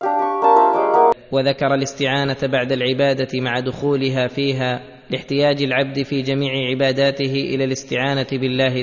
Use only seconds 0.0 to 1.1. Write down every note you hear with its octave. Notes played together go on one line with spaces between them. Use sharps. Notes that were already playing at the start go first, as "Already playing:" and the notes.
D4 G4 F5
G4 C#6
A#3 D4 A5
F4 C5 E5 A#5
G#3 C#5 D5
A#3 B3 E4